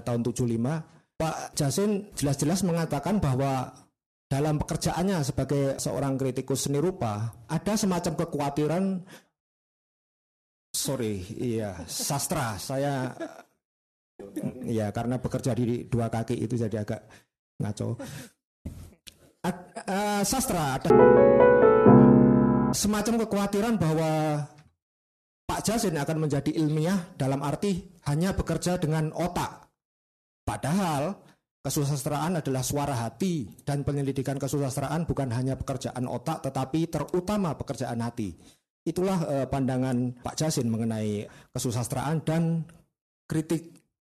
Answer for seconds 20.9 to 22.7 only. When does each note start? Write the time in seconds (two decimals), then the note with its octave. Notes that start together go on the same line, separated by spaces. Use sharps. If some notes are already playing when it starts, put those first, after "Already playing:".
Already playing: C#2 B2 A3 F#4 G#4 A4
20.99 B4
21.17 C#5
21.40 B4
21.62 A4
21.86 C#2 B2 G#3 B3